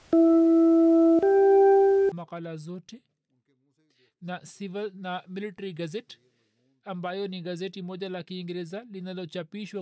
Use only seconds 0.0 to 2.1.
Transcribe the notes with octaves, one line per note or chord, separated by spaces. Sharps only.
E4
G4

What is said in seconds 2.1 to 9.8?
makala zote na civil na military gazette ambayo ni gazeti moja la kiingereza linalochapishwa